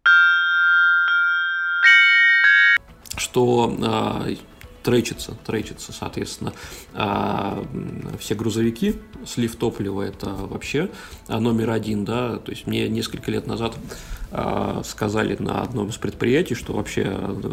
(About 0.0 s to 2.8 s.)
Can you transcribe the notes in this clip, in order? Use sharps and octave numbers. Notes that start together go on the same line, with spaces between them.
F6 G6
F6
G6 A#6 C#7 F#7
G6 G#6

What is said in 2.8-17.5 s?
что а, тречится, тречится, соответственно, а, все грузовики, слив топлива это вообще а, номер один, да, то есть мне несколько лет назад а, сказали на одном из предприятий, что вообще